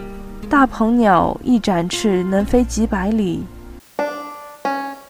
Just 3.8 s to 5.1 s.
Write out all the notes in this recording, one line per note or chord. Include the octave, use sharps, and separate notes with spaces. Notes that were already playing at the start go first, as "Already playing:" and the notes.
D4
C#4